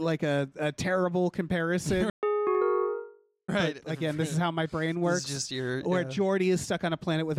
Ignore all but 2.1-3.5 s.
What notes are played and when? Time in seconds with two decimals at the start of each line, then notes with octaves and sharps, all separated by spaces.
2.23 G#4
2.47 F#4
2.55 G#4
2.62 A#4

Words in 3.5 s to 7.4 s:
but Right. again, this is how my brain works. Just your where yeah. Geordi is stuck on a planet with